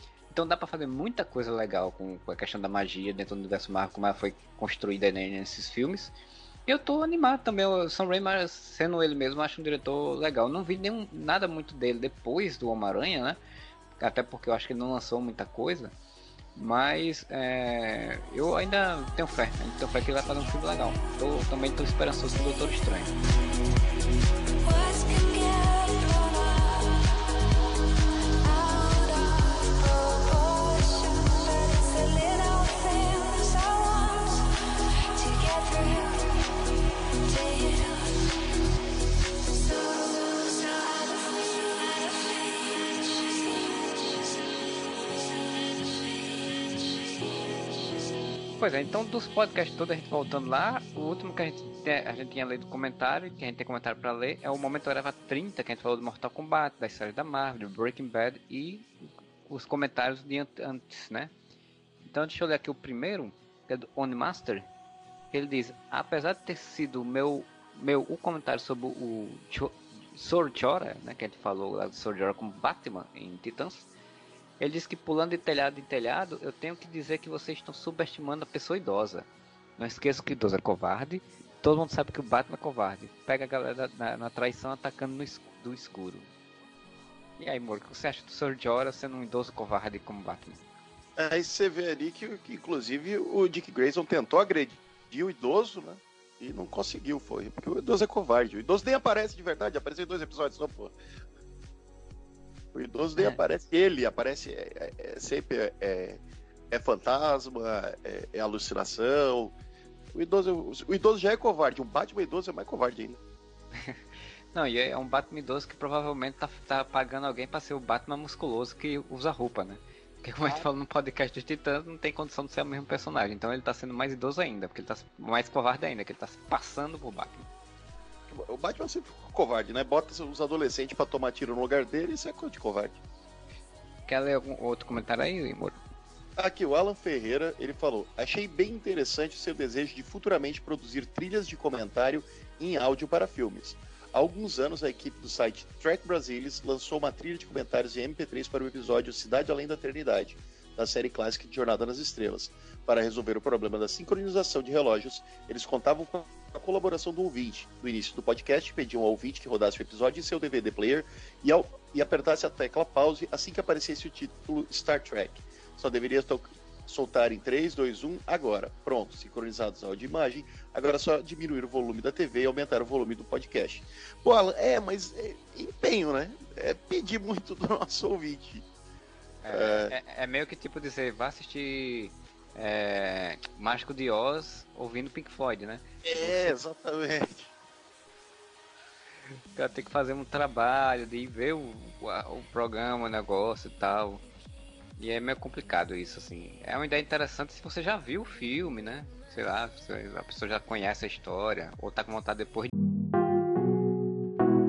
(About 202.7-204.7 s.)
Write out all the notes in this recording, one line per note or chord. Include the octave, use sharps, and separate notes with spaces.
G2 D#3 G3 A#3
F4 G4
B2 F#3 B3 F#4 G#4
B2 G#3 B3 E4 F#4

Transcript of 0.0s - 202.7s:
Então dá pra fazer muita coisa legal com, com a questão da magia dentro do universo Marvel, como ela foi construída né, nesses filmes. Eu tô animado também. O Sam Raimi, sendo ele mesmo, acho um diretor legal. Não vi nenhum, nada muito dele depois do Homem-Aranha, né? Até porque eu acho que ele não lançou muita coisa. Mas é, eu ainda tenho fé, ainda tenho fé que ele vai fazer um filme legal. Tô, também estou esperançoso com o Doutor Estranho. Pois é, então dos podcasts todos, a gente voltando lá, o último que a gente, a gente tinha lido comentário, que a gente tem comentário para ler, é o Momento Areva 30, que a gente falou do Mortal Kombat, da história da Marvel, do Breaking Bad e os comentários de antes, né? Então deixa eu ler aqui o primeiro, que é do Master. Ele diz, apesar de ter sido meu, meu o comentário sobre o Sword Chora, né, que a gente falou lá do Chora como Batman em Titãs, ele diz que pulando de telhado em telhado, eu tenho que dizer que vocês estão subestimando a pessoa idosa. Não esqueça que o idoso é covarde. Todo mundo sabe que o Batman é covarde. Pega a galera na, na traição atacando no escuro, do escuro. E aí, amor, o que você acha do Sr. Jorah sendo um idoso covarde como Batman? Aí você vê ali que, que, inclusive, o Dick Grayson tentou agredir o idoso, né? E não conseguiu, foi. Porque o idoso é covarde. O idoso nem aparece de verdade, apareceu em dois episódios só, pô. O idoso nem é. aparece ele, aparece é, é, é sempre é, é fantasma, é, é, alucinação. O idoso, o idoso já é covarde, um Batman idoso é mais covarde ainda. Não, e é um Batman idoso que provavelmente tá, tá pagando alguém pra ser o Batman musculoso que usa roupa, né? Porque como a gente falou no podcast dos Titãs, não tem condição de ser o mesmo personagem. Então ele tá sendo mais idoso ainda, porque ele tá mais covarde ainda, que ele tá se passando por Batman. O Batman sempre ficou covarde, né? Bota os adolescentes pra tomar tiro no lugar dele e isso é coisa de covarde. Quer ler algum outro comentário aí, Moro? Aqui, o Alan Ferreira, ele falou: Achei bem interessante o seu desejo de futuramente produzir trilhas de comentário em áudio para filmes. Há alguns anos, a equipe do site Track Brasilis lançou uma trilha de comentários em MP3 para o episódio Cidade Além da Eternidade, da série clássica de Jornada nas Estrelas. Para resolver o problema da sincronização de relógios, eles contavam com a colaboração do ouvinte. No início do podcast, pediam ao ouvinte que rodasse o episódio em seu DVD player e, ao, e apertasse a tecla pause assim que aparecesse o título Star Trek. Só deveria soltar em 3, 2, 1, agora. Pronto, sincronizados áudio e imagem. Agora é só diminuir o volume da TV e aumentar o volume do podcast. Pô, Alan, é, mas é empenho, né? É pedir muito do nosso ouvinte. É, é... é, é meio que tipo dizer, vá assistir é, Mágico de Oz ouvindo Pink Floyd, né? É, exatamente. O cara tem que fazer um trabalho de ver o, o, o programa, o negócio e tal. E é meio complicado isso, assim. É uma ideia interessante se você já viu o filme, né? Sei lá, a pessoa já conhece a história, ou tá com vontade depois